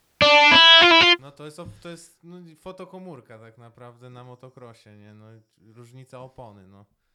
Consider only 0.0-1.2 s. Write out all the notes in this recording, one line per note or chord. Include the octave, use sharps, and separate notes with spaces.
D4
E4
F4
E4
F4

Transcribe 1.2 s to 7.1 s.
No to jest, to jest no, fotokomórka tak naprawdę na motocrossie, nie? No, różnica opony, no.